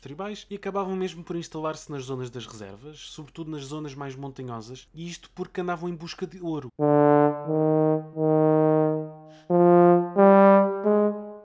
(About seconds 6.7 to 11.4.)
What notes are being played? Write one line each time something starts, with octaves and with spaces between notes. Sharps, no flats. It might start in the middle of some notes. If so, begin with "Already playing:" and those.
D3
D#3
D#3
F3
G3
G#3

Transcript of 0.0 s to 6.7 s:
tribais e acabavam mesmo por instalar-se nas zonas das reservas, sobretudo nas zonas mais montanhosas, e isto porque andavam em busca de ouro.